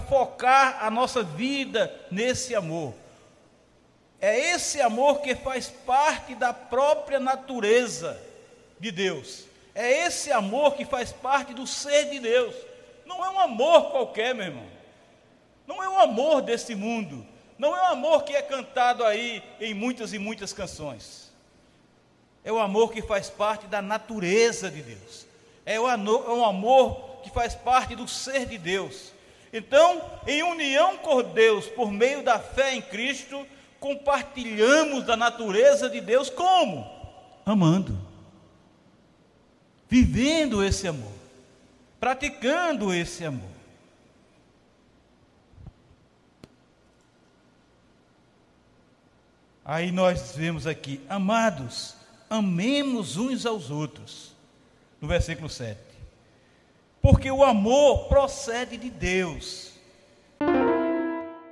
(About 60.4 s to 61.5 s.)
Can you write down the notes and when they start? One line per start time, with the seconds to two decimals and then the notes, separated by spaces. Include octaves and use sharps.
60.41 D4
60.47 F4
60.54 C4
60.61 A#4
60.68 E4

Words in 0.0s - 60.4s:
focar a nossa vida nesse amor. É esse amor que faz parte da própria natureza de Deus. É esse amor que faz parte do ser de Deus. Não é um amor qualquer, meu irmão. Não é um amor desse mundo não é o amor que é cantado aí em muitas e muitas canções. É o amor que faz parte da natureza de Deus. É é amor que faz parte do ser de Deus. Então, em união com Deus, por meio da fé em Cristo, compartilhamos da natureza de Deus como? Amando. Vivendo esse amor. Praticando esse amor. Aí nós vemos aqui, amados, amemos uns aos outros, no versículo 7. Porque o amor procede de Deus.